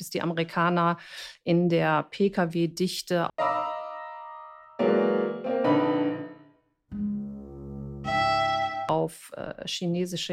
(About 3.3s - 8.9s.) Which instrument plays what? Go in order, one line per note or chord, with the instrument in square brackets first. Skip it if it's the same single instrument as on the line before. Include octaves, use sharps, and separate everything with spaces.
[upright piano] D#5 F5 A#5 B5 D6 E6
E3 F#3 G#3 A#3 D5
A#3 C4
A#1 D3 D#4 B4 B5
[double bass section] C#2 [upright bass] G#3
[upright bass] G#2 [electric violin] E5 [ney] G5